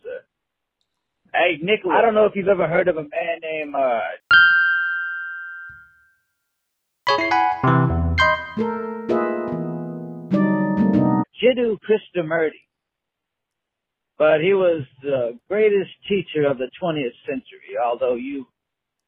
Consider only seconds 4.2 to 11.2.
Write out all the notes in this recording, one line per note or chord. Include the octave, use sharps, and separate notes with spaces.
F6 G6
G#4 C#5 B5
E4 C7
F#5 G#5 B5
C3 E3
E2
D#5 B5 C6 G6 C7
A3 A4 A#4
A#3 F4 G#4 B4 D#5 E5
E3 B3
D3 F#3 G3 D4 D#4 D5
G3 A3 A#3 C4
C3 B3 D4 D#4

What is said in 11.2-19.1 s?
Jiddu Krishnamurti. But he was the greatest teacher of the 20th century, although you